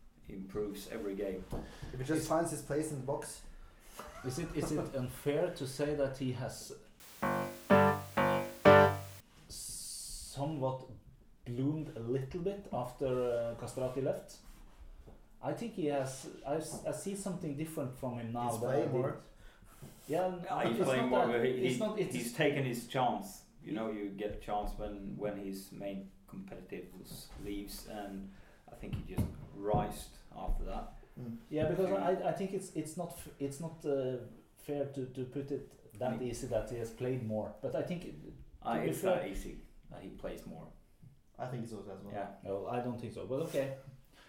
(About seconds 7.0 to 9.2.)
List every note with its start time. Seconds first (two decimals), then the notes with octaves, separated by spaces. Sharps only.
7.22 G1
7.70 G2 D3 G3 D4
8.17 G1
8.65 G2 D3 G3 D4